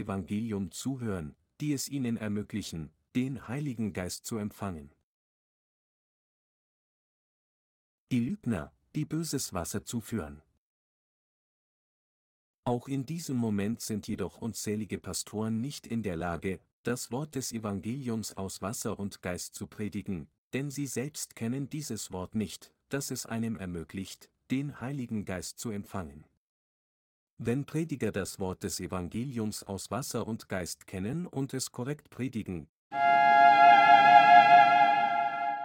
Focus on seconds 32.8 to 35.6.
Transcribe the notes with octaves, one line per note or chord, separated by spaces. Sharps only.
F5 G#5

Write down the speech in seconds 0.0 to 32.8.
Evangelium zuhören, die es ihnen ermöglichen, den Heiligen Geist zu empfangen. Die Lügner, die böses Wasser zuführen. Auch in diesem Moment sind jedoch unzählige Pastoren nicht in der Lage, das Wort des Evangeliums aus Wasser und Geist zu predigen, denn sie selbst kennen dieses Wort nicht, das es einem ermöglicht, den Heiligen Geist zu empfangen. Wenn Prediger das Wort des Evangeliums aus Wasser und Geist kennen und es korrekt predigen,